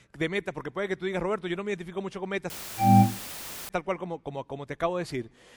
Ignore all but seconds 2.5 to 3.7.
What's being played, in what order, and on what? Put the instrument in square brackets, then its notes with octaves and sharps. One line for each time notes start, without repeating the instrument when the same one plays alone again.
[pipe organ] A2 G3 B3 G5